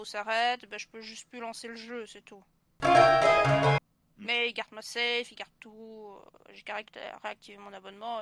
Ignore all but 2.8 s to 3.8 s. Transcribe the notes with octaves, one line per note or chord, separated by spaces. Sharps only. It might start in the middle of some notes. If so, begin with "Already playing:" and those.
C#4 E4 F4
E4 A#4 G5
E4 G#4 D5 D#5
C#3 G#3
D3 C5 G#5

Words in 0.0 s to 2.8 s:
s'arrête, ben, je peux juste plus lancer le jeu, c'est tout.